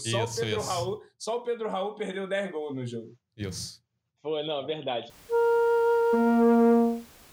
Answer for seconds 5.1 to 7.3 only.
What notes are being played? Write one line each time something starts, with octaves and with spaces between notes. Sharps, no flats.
A#4
A#3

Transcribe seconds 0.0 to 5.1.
Só, isso, o Pedro isso. Raul, só o Pedro Raul perdeu 10 gols no jogo. Isso. Foi, não, verdade,